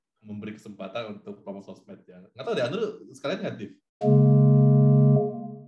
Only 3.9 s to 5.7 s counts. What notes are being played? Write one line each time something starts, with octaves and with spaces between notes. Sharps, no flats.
C#3 G#3 A#3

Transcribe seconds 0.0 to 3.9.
memberi kesempatan untuk promo sosmed ya. Nggak tahu deh, Anu sekalian nggak Div?